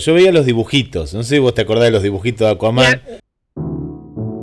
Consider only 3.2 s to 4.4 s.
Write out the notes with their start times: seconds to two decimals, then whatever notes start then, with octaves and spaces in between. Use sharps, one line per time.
3.56 D2 C3 E3
4.16 A2 F#3 A3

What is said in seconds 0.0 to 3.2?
Yo veía los dibujitos. No sé si vos te acordás de los dibujitos de Aquaman.